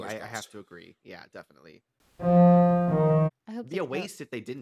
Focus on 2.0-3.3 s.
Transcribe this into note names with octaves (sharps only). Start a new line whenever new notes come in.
F3
D#3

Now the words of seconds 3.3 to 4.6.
I hope be a kill- waste if they didn't.